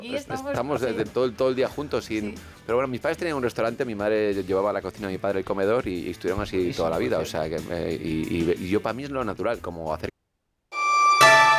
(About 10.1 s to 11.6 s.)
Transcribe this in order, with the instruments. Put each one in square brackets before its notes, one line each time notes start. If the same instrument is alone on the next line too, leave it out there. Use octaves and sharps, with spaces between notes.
[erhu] D6
[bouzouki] E5 A5